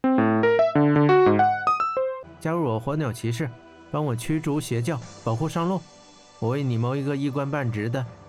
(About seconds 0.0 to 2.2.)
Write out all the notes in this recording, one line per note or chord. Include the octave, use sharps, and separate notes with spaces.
C4
A2
A#4
E5
D3
D3
F#4
G#2
F#5
D#6
E6
C5